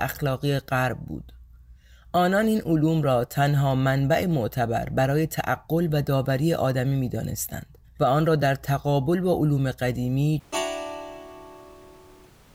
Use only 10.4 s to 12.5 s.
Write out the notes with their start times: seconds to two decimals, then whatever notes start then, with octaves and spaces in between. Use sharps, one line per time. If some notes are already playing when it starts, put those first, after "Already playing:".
10.53 D4 E4 F#4 G5 A#5 D6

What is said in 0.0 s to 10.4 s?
اخلاقی غرب بود. آنان این علوم را تنها منبع معتبر برای تعقل و داوری آدمی می دانستند. و آن را در تقابل با علوم قدیمی